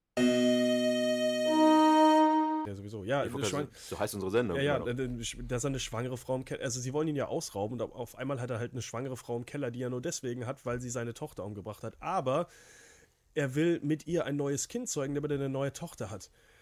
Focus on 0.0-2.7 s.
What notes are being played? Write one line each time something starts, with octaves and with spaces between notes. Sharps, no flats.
B2 D#5
D#4